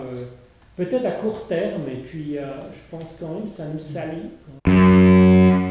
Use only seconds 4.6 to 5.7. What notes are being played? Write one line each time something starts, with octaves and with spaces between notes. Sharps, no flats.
F#2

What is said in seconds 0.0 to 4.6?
Euh, peut-être à court terme, et puis euh, je pense quand même que ça nous salit.